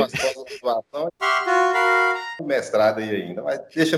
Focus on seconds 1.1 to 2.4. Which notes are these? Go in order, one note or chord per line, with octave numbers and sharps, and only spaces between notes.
G4 E5 F#5 C6 C#6 F6
F4 F#4
F#4 A#4 F5 B5
A#5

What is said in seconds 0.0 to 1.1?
Mais uma